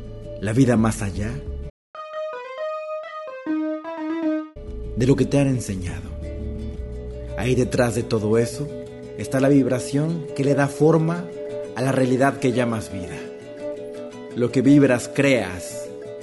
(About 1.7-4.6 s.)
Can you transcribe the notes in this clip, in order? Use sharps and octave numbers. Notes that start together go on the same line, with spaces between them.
D#5
D#5
B4
C5
D#5
E5
D#5
C5
D#4
E4
D#4
E4
D#4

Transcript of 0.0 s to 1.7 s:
La vida más allá